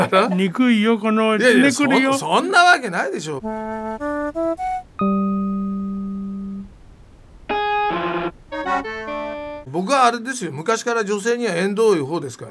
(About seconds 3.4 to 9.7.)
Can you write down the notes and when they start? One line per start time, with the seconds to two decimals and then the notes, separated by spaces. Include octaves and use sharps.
3.42 A3
3.99 D4
4.35 E4
4.58 F#5
4.99 G3 D#6
7.51 G#4
7.91 E3 F3
8.52 D#4 C#5
8.65 G3 C#4 F#4 F#5
8.84 A3 A4
9.07 D4